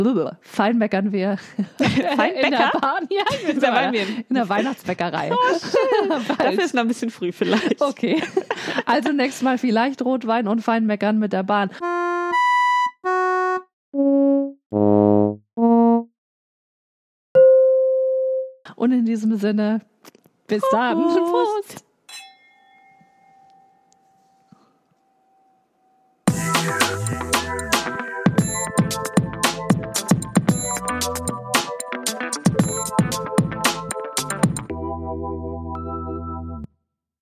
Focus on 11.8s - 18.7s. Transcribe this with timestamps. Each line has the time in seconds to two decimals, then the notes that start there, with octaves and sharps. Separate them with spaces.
11.81 F4
12.32 B5
13.05 F#4
13.95 C#4
14.73 G#2
15.58 A#3
17.35 C5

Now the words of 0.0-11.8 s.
feinmeckern wir in der Bahn. Ja, so waren wir. in der Weihnachtsbäckerei. Dafür ist noch ein bisschen früh vielleicht. Okay. Also nächstes Mal vielleicht Rotwein und Feinmeckern mit der Bahn.